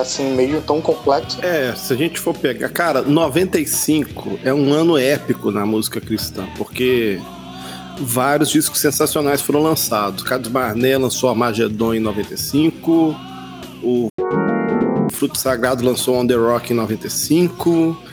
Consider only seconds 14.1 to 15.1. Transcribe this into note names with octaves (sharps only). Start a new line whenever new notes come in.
F#4 G#4 A#4
E3 G3 G#3 C#4 A4 A#4
A#3 F5
A#3 B3 F4 G4 A4
C4 E4 G4 A4
D3 F#3 G3 A3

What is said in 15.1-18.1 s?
Fruto Sagrado lançou On The Rock em 95.